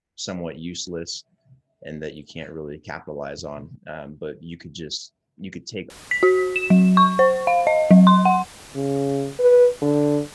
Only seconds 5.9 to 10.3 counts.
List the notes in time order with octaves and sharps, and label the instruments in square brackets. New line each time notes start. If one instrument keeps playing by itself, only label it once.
[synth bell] B6
F#4
E7
F#3
C#6
C5
F5
D#5
F#3
C6
F#5
[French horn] C#3
B4
D3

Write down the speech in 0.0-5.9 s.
somewhat useless and that you can't really capitalize on um, but you could just you could take